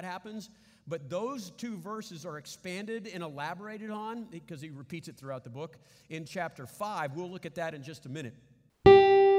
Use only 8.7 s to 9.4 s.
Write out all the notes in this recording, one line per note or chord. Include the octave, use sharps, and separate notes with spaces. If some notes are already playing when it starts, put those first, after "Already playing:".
G4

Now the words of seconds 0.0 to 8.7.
happens. But those two verses are expanded and elaborated on because he repeats it throughout the book. In chapter 5, we'll look at that in just a minute.